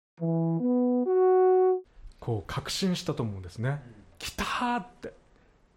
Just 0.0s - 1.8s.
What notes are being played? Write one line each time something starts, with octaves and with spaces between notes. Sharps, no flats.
E3
B3
F#4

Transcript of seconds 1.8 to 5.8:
こう確信したと思うんですね、来たーって。